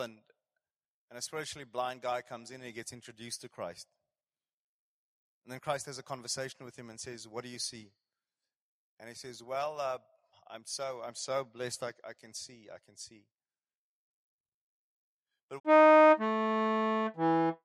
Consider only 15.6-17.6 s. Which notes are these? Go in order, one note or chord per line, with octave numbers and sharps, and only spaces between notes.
D#4
A3
E3